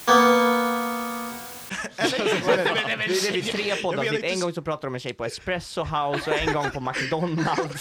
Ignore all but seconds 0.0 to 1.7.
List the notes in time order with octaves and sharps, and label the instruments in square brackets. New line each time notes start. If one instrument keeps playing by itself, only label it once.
[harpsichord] A#3 B3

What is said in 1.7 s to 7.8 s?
Det är vi tre menar poddavsnitt, inte en gång så pratar de om en tjej på Espresso House och en gång på McDonalds.